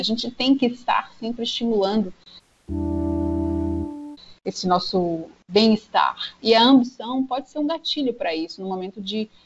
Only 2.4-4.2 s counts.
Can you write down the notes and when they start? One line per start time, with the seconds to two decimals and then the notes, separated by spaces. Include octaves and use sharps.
2.69 E2 G3 D4 E4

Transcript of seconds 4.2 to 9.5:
esse nosso bem-estar. E a ambição pode ser um gatilho para isso, no momento de